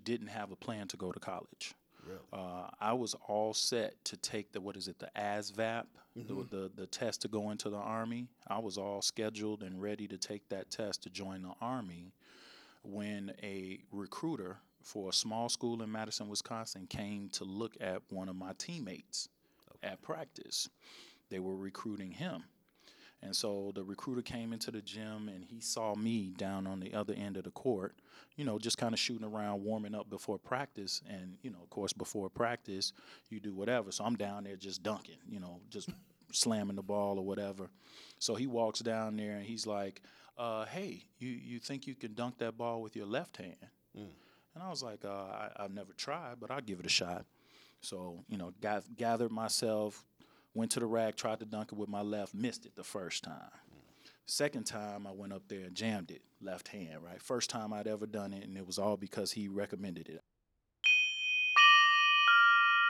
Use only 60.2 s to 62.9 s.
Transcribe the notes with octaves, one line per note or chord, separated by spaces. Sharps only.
D#7 G7
D6 A#6 D#7 F#7 G7
F6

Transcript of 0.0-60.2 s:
didn't have a plan to go to college. Really? Uh, I was all set to take the what is it, the ASVAB, the, the the test to go into the army. I was all scheduled and ready to take that test to join the army when a recruiter for a small school in Madison, Wisconsin, came to look at one of my teammates at practice. They were recruiting him. And so the recruiter came into the gym and he saw me down on the other end of the court, you know, just kind of shooting around, warming up before practice. And, you know, of course, before practice, you do whatever. So I'm down there just dunking, you know, just slamming the ball or whatever. So he walks down there and he's like, uh, hey, you, you think you can dunk that ball with your left hand? And I was like, uh, I, I've never tried, but I'll give it a shot. So, you know, got, gathered myself, went to the rack, tried to dunk it with my left, missed it the first time. Second time, I went up there and jammed it, left hand, right? First time I'd ever done it, and it was all because he recommended it.